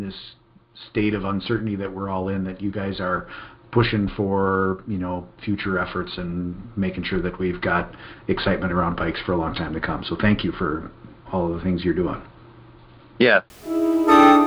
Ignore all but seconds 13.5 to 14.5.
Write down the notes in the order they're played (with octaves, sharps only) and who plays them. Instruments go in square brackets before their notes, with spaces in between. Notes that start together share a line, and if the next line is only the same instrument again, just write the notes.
[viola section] D#4 E4 G#4
[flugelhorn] D4 [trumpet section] A4 G5 [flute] D#6